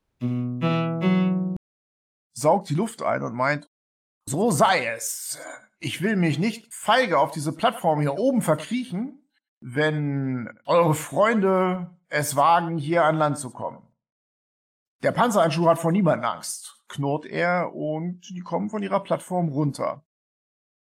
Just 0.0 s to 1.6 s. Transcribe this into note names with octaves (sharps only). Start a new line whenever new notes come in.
B2
E3
F#3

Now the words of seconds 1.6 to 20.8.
saugt die Luft ein und meint, so sei es. Ich will mich nicht feige auf diese Plattform hier oben verkriechen, wenn eure Freunde es wagen, hier an Land zu kommen. Der Panzerhandschuh hat vor niemandem Angst, knurrt er und die kommen von ihrer Plattform runter.